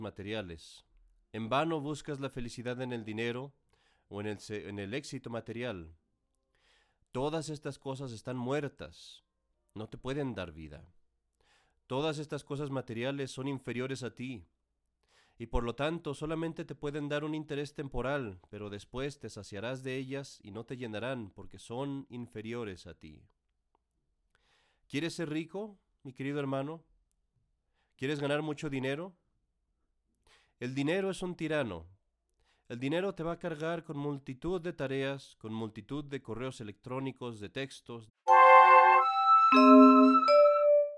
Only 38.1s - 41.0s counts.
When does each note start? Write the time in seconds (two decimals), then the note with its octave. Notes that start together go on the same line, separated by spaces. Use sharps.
38.28 F#4 C5 G5 A5
38.98 E6
39.52 C4 G#4 D#5
40.28 D5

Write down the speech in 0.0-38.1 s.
materiales. En vano buscas la felicidad en el dinero o en el, en el éxito material. Todas estas cosas están muertas, no te pueden dar vida. Todas estas cosas materiales son inferiores a ti, y por lo tanto solamente te pueden dar un interés temporal, pero después te saciarás de ellas y no te llenarán porque son inferiores a ti. ¿Quieres ser rico, mi querido hermano? ¿Quieres ganar mucho dinero? El dinero es un tirano. El dinero te va a cargar con multitud de tareas, con multitud de correos electrónicos, de textos,